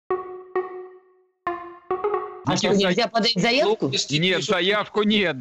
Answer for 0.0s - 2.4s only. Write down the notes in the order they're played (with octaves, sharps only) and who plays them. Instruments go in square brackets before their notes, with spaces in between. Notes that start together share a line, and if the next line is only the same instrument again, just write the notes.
[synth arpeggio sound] F#4
F#4
F4
F#4
G#4
F#4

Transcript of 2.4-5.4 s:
А Ну, что, нельзя подать заявку? Ну, Нет, заявку нет.